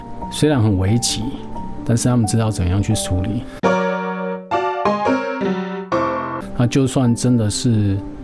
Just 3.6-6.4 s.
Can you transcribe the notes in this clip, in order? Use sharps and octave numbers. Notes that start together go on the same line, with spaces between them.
F#3 A#4 C#5 D5
F#4 D5 F5 A5
G#3 G#5 C6
C4 A#4 C#5
F#3 G3
F1 E4 C5 C#6 D6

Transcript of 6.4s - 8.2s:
那就算真的是